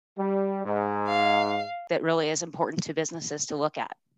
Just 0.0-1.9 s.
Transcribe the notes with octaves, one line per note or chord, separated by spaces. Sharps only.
G3
G#2
F5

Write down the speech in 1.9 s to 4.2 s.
that really is important to businesses to look at.